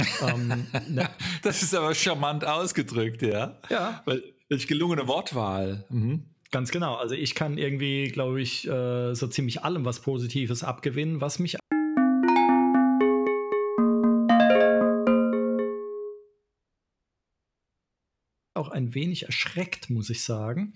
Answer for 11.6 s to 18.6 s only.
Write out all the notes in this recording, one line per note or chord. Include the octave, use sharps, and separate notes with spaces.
D#4
C4
F4
A#5
G#5
C4
C4
G#4
G#4
G#4
A#3
A#3
A#3 F5
D#5
C5
G#4
D#5
A#3
A#3 C5
G#4
G#4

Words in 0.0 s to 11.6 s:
ähm, ne? Das ist aber charmant ausgedrückt, ja. Ja. Weil, welch gelungene Wortwahl. Mhm. Ganz genau. Also ich kann irgendwie, glaube ich, äh, so ziemlich allem was Positives abgewinnen, was mich